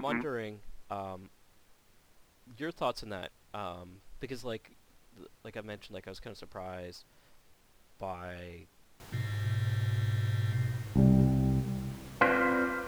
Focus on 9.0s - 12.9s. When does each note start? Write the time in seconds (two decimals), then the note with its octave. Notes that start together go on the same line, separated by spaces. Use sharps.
9.12 G#2 B2
10.96 C2 G3
12.21 C4 F4 B4 C5 D5 F5